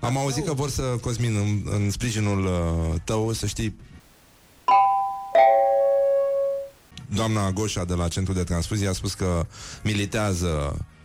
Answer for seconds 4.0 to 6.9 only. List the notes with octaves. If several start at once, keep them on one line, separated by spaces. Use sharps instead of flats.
G5 B5
C#5 E5 G5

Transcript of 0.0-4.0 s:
Am auzit că vor să, Cosmin, în, în sprijinul uh, tău, să știi,